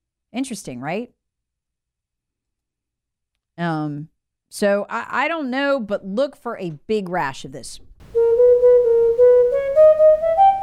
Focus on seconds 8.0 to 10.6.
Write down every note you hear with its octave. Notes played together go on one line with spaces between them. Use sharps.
A#4
B4
B4
A#4
B4
C#5
D#5
D#5
E5
G5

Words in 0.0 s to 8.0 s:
Interesting, right? Um, so I, I don't know, but look for a big rash of this.